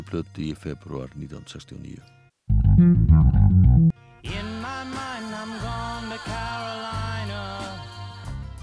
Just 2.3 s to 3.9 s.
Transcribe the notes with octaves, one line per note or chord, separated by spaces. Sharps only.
G#1
G1
F3
A1
D#2
B1
G1
F#2
B1
E3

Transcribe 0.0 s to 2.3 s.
plötu í februar 1969.